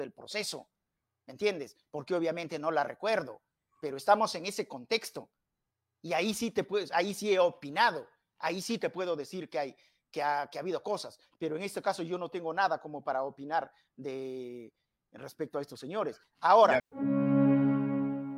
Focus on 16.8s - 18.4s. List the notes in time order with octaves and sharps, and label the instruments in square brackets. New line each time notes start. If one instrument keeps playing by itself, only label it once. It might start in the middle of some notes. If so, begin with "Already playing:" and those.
[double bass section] C#3 G#3 C#4